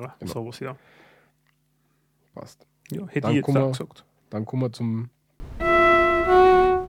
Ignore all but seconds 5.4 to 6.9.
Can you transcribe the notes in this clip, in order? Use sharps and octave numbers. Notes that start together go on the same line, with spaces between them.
F4 E5
F#4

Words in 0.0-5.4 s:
Genau. Sowas, ja. passt. ja. Hätte Dann ich jetzt auch gesagt. Dann kommen wir zum